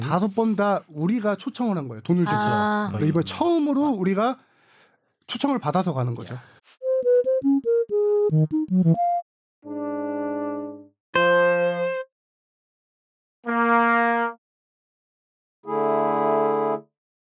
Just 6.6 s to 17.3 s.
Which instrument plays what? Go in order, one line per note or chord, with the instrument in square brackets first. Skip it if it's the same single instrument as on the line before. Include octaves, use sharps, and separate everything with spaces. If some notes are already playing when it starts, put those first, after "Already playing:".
[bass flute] C5
B4
C5
C#4
A#4
G#4
D#3
D#4
F#3
E3
F5
[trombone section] G#2 D4
[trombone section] F3 [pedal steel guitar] C5
[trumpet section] A#3
[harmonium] D3 A3 E4 G#4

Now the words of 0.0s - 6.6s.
다섯 번 다 우리가 초청을 한 거예요. 돈을 주죠. 아. 이번 처음으로 우리가 초청을 받아서 가는 거죠.